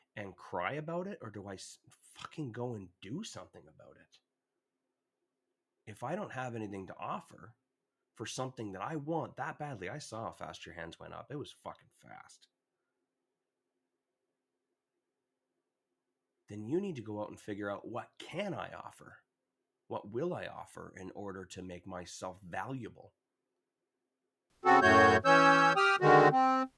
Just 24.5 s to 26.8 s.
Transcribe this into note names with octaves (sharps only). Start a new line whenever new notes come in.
C#3 C4 F#4 A4
F#2 A2 A3 F#4 C#5 G6
E3 C#4 C#5 E6 G6
G4 G5 D#6 F6
D3 D#3 G#3 F#4
C4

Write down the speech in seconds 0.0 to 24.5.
and cry about it or do I fucking go and do something about it? if I don't have anything to offer for something that I want that badly, I saw how fast your hands went up. It was fucking fast. Then you need to go out and figure out what can I offer? What will I offer in order to make myself valuable?